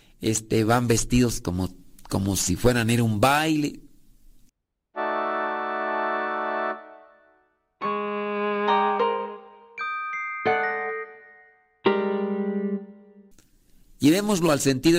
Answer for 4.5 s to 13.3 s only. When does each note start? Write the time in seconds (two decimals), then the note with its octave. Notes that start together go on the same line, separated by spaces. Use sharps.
4.96 A3 D#4 F#4 D5 E5 A5
7.82 G#3 C#6
8.68 D5 G5 A#5
8.99 A#4 C5
9.78 D#6 G6 D7
10.13 C7
10.45 G#3 A4 D5 F#5
10.63 A#6
11.86 G3 G#3 G4 A#4